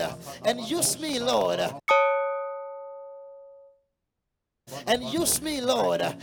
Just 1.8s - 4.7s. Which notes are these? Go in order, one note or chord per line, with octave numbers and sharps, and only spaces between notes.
C#5 A5 D#6 C#7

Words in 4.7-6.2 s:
And use me lord.